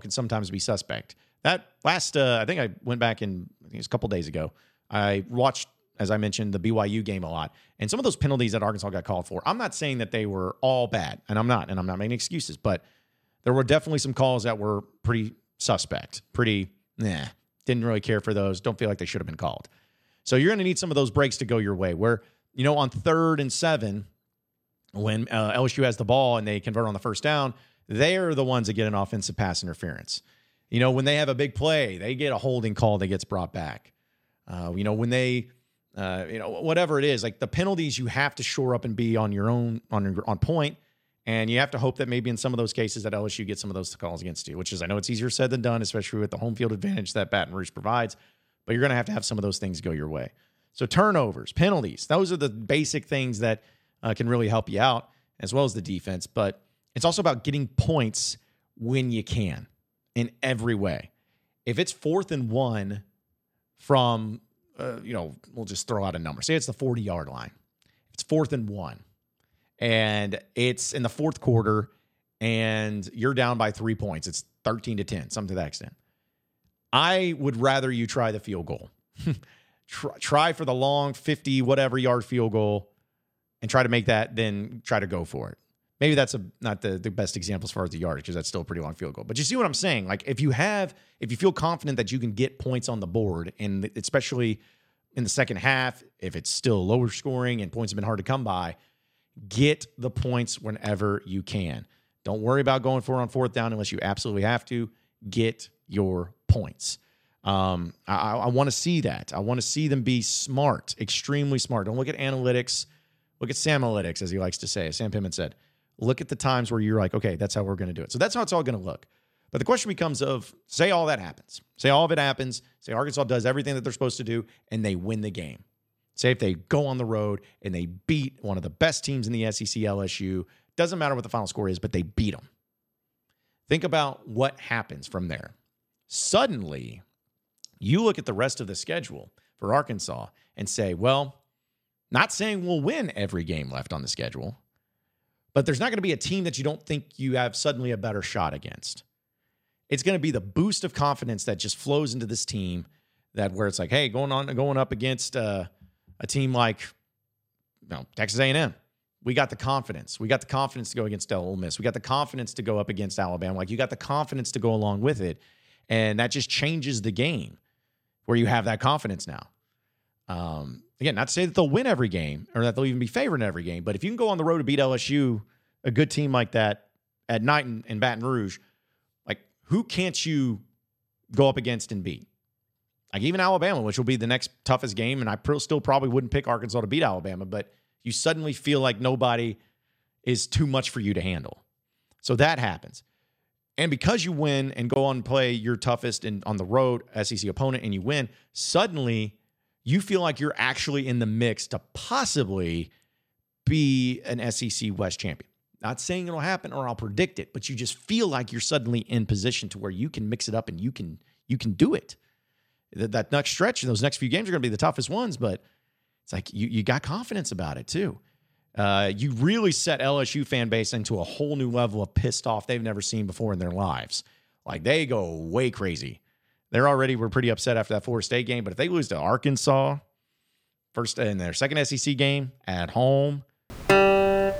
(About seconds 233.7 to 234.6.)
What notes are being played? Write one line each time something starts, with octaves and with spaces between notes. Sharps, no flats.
G3